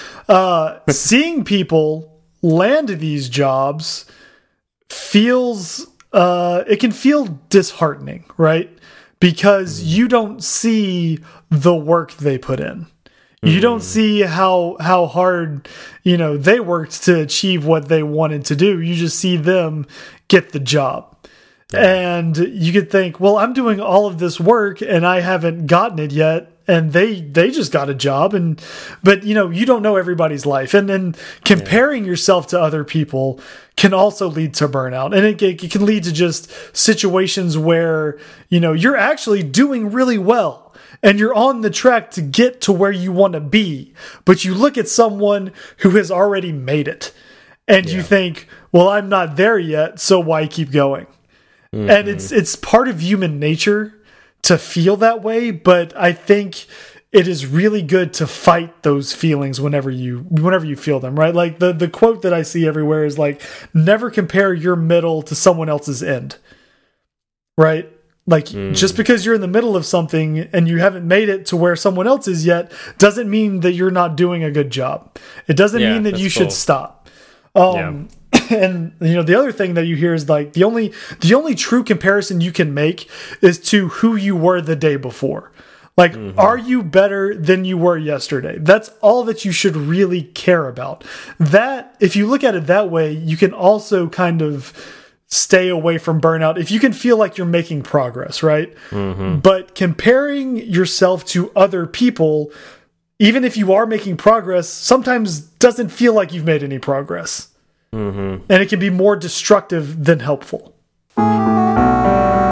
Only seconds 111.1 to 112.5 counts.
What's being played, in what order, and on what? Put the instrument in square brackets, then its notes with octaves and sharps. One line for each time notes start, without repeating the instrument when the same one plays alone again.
[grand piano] A2 [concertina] G#4
[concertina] G4
[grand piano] A2
[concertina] F#4
G4
[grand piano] B1 [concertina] F#4
[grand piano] G3
G3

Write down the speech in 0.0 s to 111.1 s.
Uh, seeing people land these jobs feels uh, it can feel disheartening, right? Because hmm. you don't see the work they put in. You don't hmm. see how how hard you know they worked to achieve what they wanted to do. You just see them get the job. Yeah. And you could think, well, I'm doing all of this work and I haven't gotten it yet and they they just got a job and but you know you don't know everybody's life and then comparing yeah. yourself to other people can also lead to burnout and it, it can lead to just situations where you know you're actually doing really well and you're on the track to get to where you want to be. But you look at someone who has already made it and yeah. you think, well, I'm not there yet, so why keep going? Mm -hmm. And it's it's part of human nature to feel that way, but I think it is really good to fight those feelings whenever you whenever you feel them, right? Like the the quote that I see everywhere is like never compare your middle to someone else's end. Right? Like mm. just because you're in the middle of something and you haven't made it to where someone else is yet doesn't mean that you're not doing a good job. It doesn't yeah, mean that you cool. should stop. Um, yeah. and you know the other thing that you hear is like the only the only true comparison you can make is to who you were the day before. Like, mm -hmm. are you better than you were yesterday? That's all that you should really care about. That, if you look at it that way, you can also kind of stay away from burnout if you can feel like you're making progress, right? Mm -hmm. But comparing yourself to other people, even if you are making progress, sometimes doesn't feel like you've made any progress. Mm -hmm. And it can be more destructive than helpful.